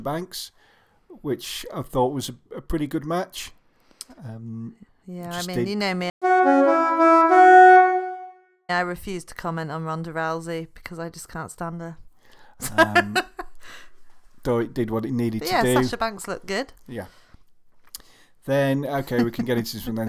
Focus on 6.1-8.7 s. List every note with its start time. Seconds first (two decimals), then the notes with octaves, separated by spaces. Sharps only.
6.23 F#4
6.45 C#4
6.66 E4
6.98 E4
7.30 F#4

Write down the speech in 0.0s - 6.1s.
Banks, which I thought was a, a pretty good match. Um, Yeah, I mean, did- you know me.